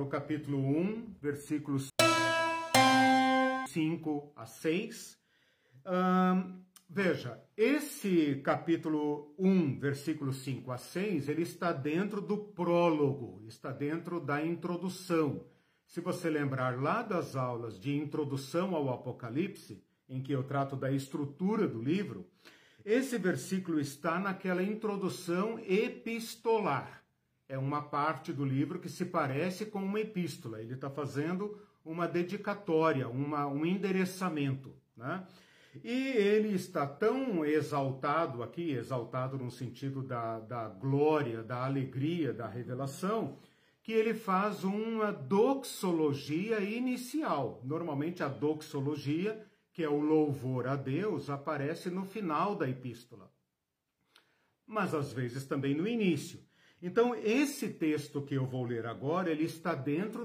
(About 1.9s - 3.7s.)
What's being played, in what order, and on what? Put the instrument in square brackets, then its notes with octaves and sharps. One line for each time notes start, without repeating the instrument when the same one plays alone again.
[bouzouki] E4
C4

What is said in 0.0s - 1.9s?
o capítulo 1, versículos